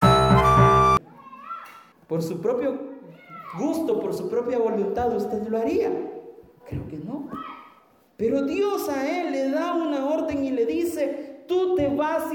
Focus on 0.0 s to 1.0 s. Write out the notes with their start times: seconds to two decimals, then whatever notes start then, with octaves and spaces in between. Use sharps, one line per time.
0.02 C2 E6
0.30 C2
0.36 C6
0.43 D6
0.57 C2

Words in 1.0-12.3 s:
por su propio gusto, por su propia voluntad, usted lo haría. Creo que no. Pero Dios a él le da una orden y le dice, tú te vas a